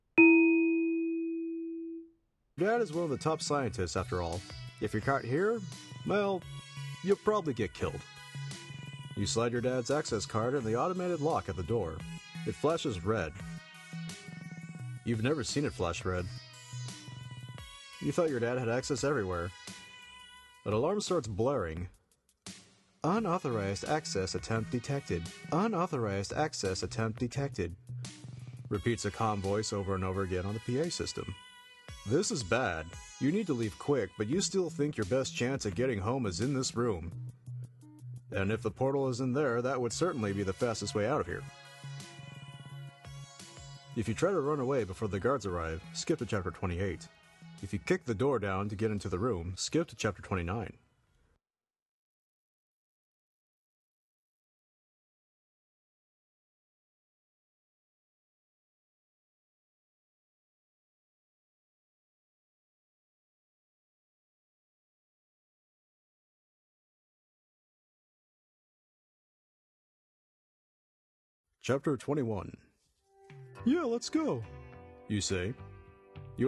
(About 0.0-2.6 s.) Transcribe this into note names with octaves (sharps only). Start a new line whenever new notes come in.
E4 D#7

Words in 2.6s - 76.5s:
dad is one of the top scientists, after all. If you're caught here, well, you'll probably get killed. You slide your dad's access card in the automated lock at the door. It flashes red. You've never seen it flash red. You thought your dad had access everywhere. An alarm starts blaring. Unauthorized access attempt detected. Unauthorized access attempt detected. Repeats a calm voice over and over again on the PA system. This is bad. You need to leave quick, but you still think your best chance at getting home is in this room. And if the portal is in there, that would certainly be the fastest way out of here. If you try to run away before the guards arrive, skip to chapter 28. If you kick the door down to get into the room, skip to chapter 29. Chapter 21 Yeah, let's go, you say. You